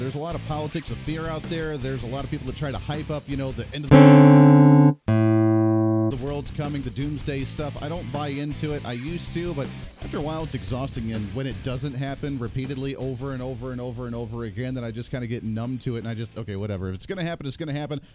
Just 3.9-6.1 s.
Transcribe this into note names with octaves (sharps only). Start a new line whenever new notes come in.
D3 C4 C#4
A2